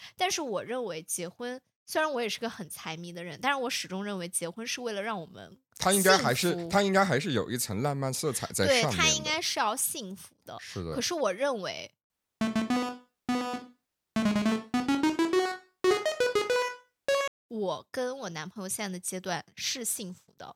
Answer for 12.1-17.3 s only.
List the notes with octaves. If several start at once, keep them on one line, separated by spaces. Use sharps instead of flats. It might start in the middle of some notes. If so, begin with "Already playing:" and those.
A3
A3
B3
B3
A3
G#3
G#3
A3
B3
C#4
D#4
E4
F#4
F#4
G#4
D#5
B4
G#4
B4
C#5